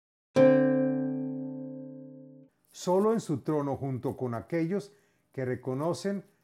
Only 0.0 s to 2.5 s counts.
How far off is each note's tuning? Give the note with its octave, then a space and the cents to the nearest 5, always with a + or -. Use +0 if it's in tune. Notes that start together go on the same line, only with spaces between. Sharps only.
D3 +0 C4 +0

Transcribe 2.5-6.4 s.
solo en su trono junto con aquellos que reconocen